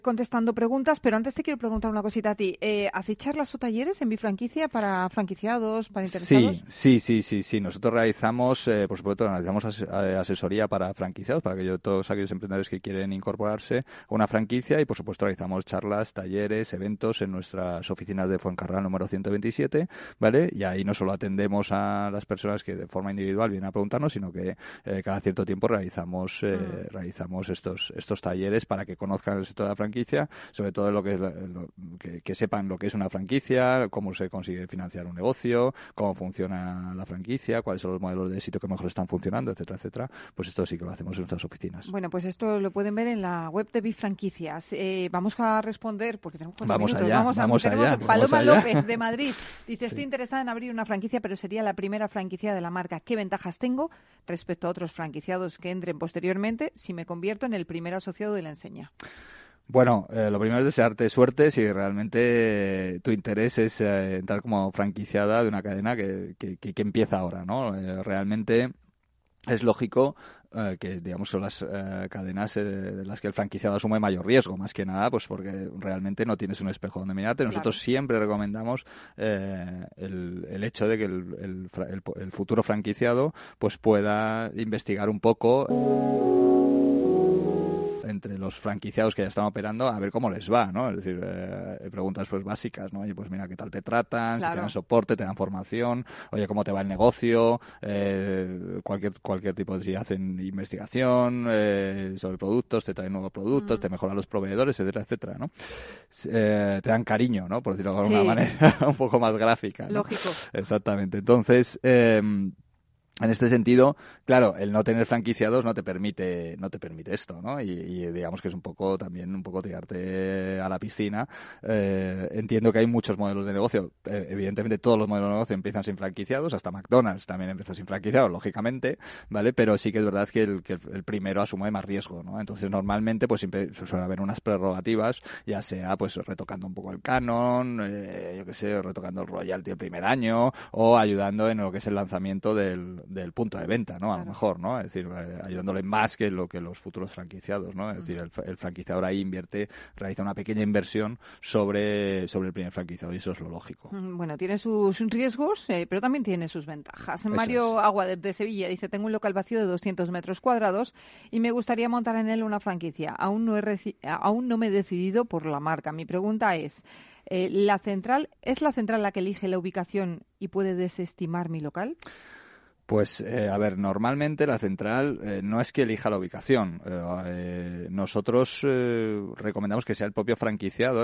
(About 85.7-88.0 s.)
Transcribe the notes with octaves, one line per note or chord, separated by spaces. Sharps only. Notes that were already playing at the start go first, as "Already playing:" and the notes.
Already playing: C#3 G#3 B3
G#4
B2 G#3 C#4 F#4
E2 D#3 F#3 F#4
G#4